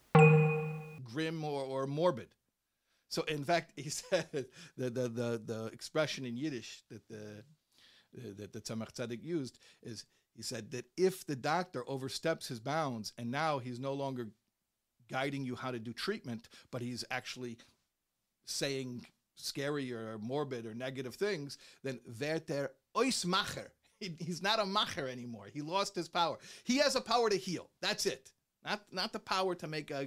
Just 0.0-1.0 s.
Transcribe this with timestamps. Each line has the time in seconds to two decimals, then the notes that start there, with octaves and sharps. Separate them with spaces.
0.15 D#3 D#7